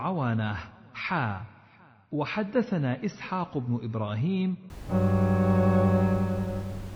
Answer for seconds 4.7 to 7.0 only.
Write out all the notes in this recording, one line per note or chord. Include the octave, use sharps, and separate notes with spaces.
G2 F#3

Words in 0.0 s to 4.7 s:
عوانة حا. وحدثنا إسحاق بن إبراهيم